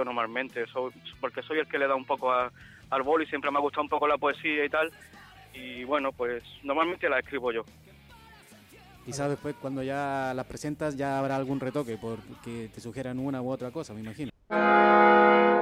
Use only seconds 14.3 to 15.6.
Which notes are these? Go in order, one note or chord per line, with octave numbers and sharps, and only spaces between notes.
F3 G#3 B3 C4 A#4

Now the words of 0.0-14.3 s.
normalmente, porque soy el que le da un poco al bol y siempre me ha gustado un poco la poesía y tal, y bueno, pues normalmente la escribo yo. Quizás después cuando ya las presentas ya habrá algún retoque porque te sugieran una u otra cosa, me imagino.